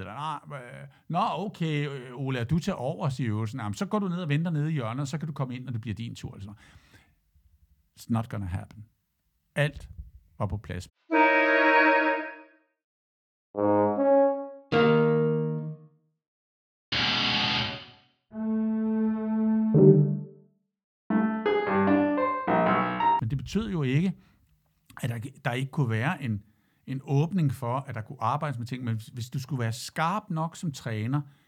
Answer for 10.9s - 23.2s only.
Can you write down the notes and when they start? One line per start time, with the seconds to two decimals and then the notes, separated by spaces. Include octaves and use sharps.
11.11 D#4 E4 A#4 C#5
13.56 G#2
13.97 C#4
14.72 D#3 A#3
16.93 C#2 B2
18.33 A3
19.74 D3 D#3 G3
21.10 A3
21.46 G#4
21.67 G2
21.87 D4
22.17 C5
22.47 A#1
22.66 B1
23.00 A#5